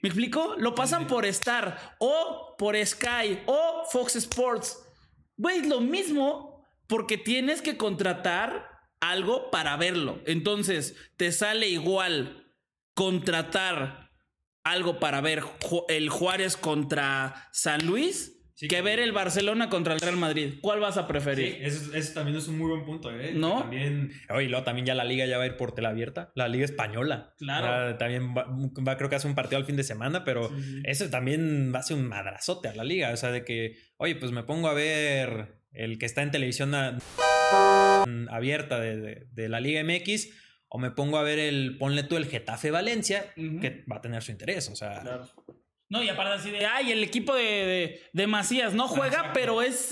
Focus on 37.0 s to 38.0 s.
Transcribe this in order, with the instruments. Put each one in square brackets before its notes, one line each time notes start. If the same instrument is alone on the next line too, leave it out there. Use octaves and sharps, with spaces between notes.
[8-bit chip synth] B4 D#5 G5
[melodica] G3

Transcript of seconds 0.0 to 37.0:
¿Me explico? Lo pasan por Star o por Sky o Fox Sports. Güey, lo mismo porque tienes que contratar algo para verlo. Entonces, te sale igual contratar algo para ver el Juárez contra San Luis que ver el Barcelona contra el Real Madrid. ¿Cuál vas a preferir? Sí, eso, también es un muy buen punto, ¿eh? ¿No? También, oye, luego también ya la liga ya va a ir por tela abierta. La liga española. Claro. también va, creo que hace un partido al fin de semana, pero eso también va a ser un madrazote a la liga. O sea, de que, oye, pues me pongo a ver el que está en televisión